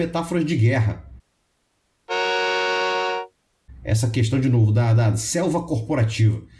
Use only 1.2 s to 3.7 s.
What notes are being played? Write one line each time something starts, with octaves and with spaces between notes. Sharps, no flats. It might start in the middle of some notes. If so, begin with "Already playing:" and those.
F#4 A#4 C#5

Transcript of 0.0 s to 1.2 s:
metáforas de guerra.